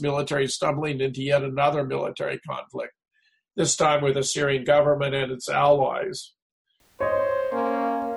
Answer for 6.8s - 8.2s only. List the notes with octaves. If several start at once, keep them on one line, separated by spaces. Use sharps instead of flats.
C5 C#5 D#5
A#3 C#4